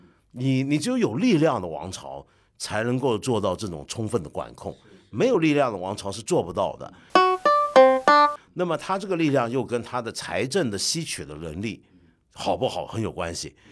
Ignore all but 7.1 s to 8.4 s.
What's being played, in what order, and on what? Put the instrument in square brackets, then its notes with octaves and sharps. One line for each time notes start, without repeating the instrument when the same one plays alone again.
[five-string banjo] F#4
D5
C4
D4